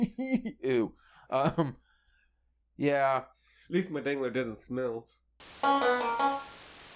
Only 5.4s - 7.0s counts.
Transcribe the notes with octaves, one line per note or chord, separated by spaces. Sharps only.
C#4
B3
A#3
C#4